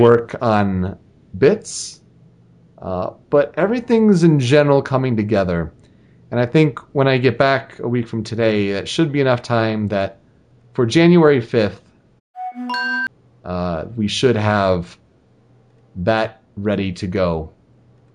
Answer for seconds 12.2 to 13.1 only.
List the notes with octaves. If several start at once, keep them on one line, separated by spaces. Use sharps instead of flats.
F#5
B3
B5 G6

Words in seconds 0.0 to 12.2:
work on bits, uh, but everything's in general coming together. And I think when I get back a week from today, that should be enough time that for January 5th,